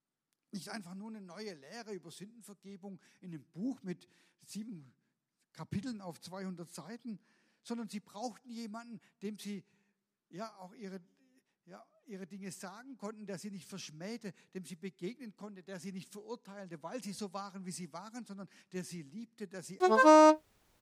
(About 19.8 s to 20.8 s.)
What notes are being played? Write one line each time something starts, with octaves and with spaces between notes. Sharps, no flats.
F#4
A3
C5
D#4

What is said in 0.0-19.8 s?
Nicht einfach nur eine neue Lehre über Sündenvergebung in einem Buch mit sieben Kapiteln auf 200 Seiten, sondern sie brauchten jemanden, dem sie ja auch ihre, ja, ihre Dinge sagen konnten, der sie nicht verschmähte, dem sie begegnen konnte, der sie nicht verurteilte, weil sie so waren, wie sie waren, sondern der sie liebte, der sie